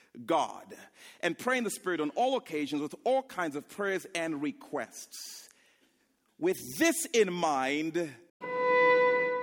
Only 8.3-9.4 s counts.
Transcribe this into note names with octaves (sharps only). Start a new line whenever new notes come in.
B4